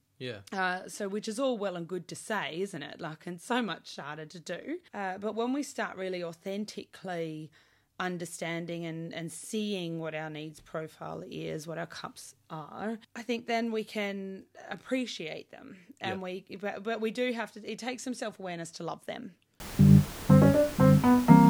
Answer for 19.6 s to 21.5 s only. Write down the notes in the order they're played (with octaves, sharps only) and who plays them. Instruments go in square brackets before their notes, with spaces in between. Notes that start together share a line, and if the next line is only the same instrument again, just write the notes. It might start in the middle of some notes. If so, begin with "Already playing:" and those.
[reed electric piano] F#2 D3 G3
[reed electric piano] F#2 D3 G3 [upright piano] C4
[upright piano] C#4
D4
[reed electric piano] F#2 D3 G3 [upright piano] C4
[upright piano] B3
[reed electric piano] E3 G3 C4 [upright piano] A#3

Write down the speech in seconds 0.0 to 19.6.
Yeah. Uh, so, which is all well and good to say, isn't it? Like, and so much harder to do. Uh, but when we start really authentically understanding and, and seeing what our needs profile is, what our cups are, I think then we can appreciate them. And Yeah. we, but, but we do have to, it takes some self awareness to love them.